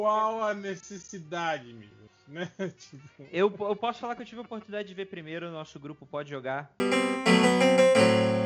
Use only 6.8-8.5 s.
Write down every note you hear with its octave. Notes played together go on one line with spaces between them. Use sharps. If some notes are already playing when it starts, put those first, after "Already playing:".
Already playing: B2 G3
C4
B2 F#3 A3
B3
C4
C4
A2 F#3 C4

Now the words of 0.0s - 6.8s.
Qual a necessidade, amigos? Né? Tipo, Eu, eu posso falar que eu tive a oportunidade de ver primeiro o nosso grupo Pode Jogar.